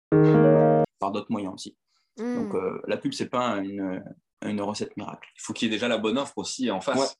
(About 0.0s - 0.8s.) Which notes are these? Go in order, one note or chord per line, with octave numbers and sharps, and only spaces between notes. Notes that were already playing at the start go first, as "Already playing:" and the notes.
D#3 G#4
A#4
A#3
C#5
D#4
F5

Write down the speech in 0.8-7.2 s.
par d'autres moyens aussi. Donc hmm. la pub, c'est pas une, une, recette miracle. Il faut qu'il y ait déjà la bonne offre aussi en face.